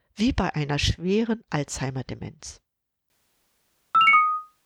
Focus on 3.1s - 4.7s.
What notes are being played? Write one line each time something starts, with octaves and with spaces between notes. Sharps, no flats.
E6
F7
C#7
D#6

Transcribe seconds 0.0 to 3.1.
wie bei einer schweren Alzheimer-Demenz.